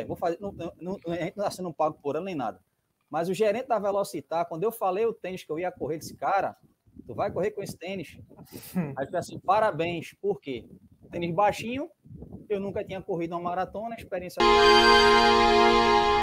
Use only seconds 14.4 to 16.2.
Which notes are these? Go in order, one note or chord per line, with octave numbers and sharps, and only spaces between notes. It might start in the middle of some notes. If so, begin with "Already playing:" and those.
Already playing: A#3 F4 G#4
G6